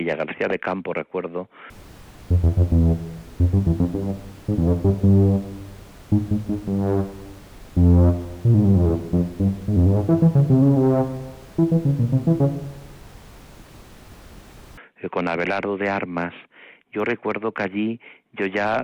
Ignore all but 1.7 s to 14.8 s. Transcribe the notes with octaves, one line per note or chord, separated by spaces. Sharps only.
F2
E2
F2
E2
F2
G2
E2
F2
G2
G#2
E2
F2
G2
G2
G#2
G#2
G#2
G2
F2
A#2
G#2
G2
F2
E2
F2
G2
G#2
F2
G2
G#2
E3
E3
C#3
C3
C#3
C3
E3
E3
C#3
A#2
C3
E3
C#3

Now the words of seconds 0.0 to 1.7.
Villa García de Campo, recuerdo,